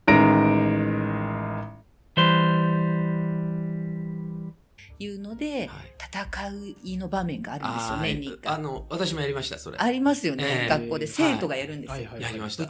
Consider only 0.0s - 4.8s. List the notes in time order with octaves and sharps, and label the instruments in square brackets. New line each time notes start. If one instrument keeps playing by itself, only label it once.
[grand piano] A1 D#3 G#3 A#5 A#6 D7
[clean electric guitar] E3 G3 C5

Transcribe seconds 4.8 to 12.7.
いうので、はい戦いの場面があるんですよ、年に一回。あの、私もやりました、それ。ありますよね、ええ学校で。生徒がやるんですよ。はいはいやりました部。